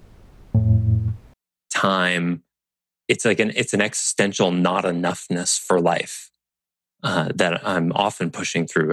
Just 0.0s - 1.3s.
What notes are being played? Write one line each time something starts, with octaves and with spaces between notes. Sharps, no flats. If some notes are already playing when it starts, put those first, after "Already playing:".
F2 A2